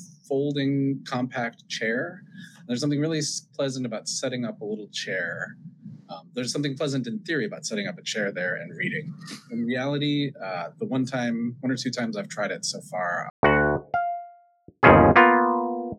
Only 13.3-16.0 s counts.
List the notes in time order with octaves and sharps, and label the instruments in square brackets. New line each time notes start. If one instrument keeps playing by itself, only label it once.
[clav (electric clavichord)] D2 F#4 F#5
F5
G1 D#2 C#3 F3 C#4 G#4
A#3 B3 F4